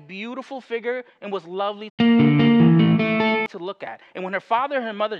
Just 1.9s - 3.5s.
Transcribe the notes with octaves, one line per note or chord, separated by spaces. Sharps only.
A#3
D3
A#3
E3
A3
A3
A4